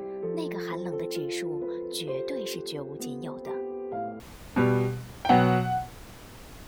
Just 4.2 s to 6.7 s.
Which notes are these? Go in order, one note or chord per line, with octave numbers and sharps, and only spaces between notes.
B2 G3 B3
G5
B2 F#3 B3 F#5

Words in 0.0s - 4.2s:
那个寒冷的指数绝对是绝无仅有的。